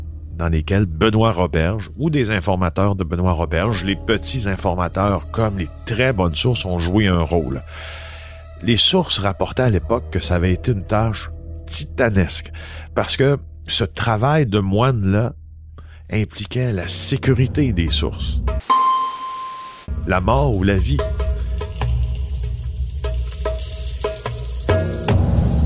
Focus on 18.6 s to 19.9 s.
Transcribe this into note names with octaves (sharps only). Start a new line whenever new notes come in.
C6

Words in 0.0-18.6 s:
dans lesquels Benoît Roberge ou des informateurs de Benoît Roberge, les petits informateurs comme les très bonnes sources ont joué un rôle. Les sources rapportaient à l'époque que ça avait été une tâche titanesque parce que ce travail de moine-là impliquait la sécurité des sources,